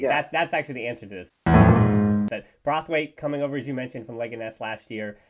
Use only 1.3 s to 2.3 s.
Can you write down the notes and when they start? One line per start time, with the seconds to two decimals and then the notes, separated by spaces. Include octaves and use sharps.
1.46 E2
1.54 A2
1.61 F2
1.68 A#2
1.76 G#2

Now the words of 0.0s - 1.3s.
Yeah. That's that's actually the answer to this.